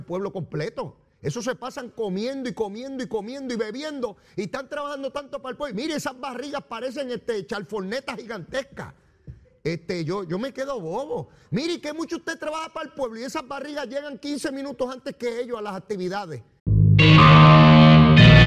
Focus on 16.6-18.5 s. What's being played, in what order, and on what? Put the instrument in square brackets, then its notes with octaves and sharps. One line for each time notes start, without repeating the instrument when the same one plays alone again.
[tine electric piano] G#1
[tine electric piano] G#1 D#3 [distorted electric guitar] B4 C#5
[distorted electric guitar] D#2 [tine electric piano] C6 D6 D#6
[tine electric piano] A#1 A6 [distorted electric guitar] B4 D#5